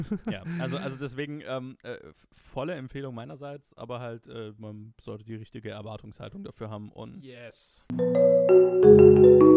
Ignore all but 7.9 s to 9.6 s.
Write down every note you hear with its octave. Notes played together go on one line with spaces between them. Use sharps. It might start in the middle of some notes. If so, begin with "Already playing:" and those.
Already playing: A#2 F3 B3
B4
C#5
F#4
F2 C#3 G#3 G#4
F#4
F#4
B4
D#4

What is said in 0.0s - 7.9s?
ja, also, also deswegen ähm, äh, volle Empfehlung meinerseits, aber halt, äh, man sollte die richtige Erwartungshaltung dafür haben und Yes.